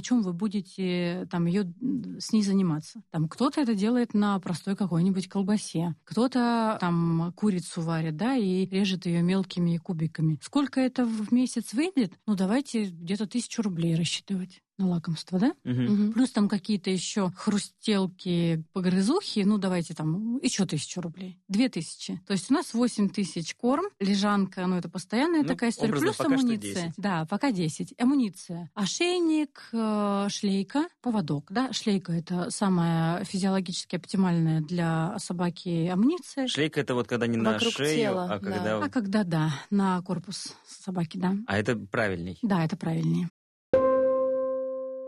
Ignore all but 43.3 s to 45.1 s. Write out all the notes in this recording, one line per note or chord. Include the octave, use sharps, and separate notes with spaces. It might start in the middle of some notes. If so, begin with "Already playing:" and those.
C5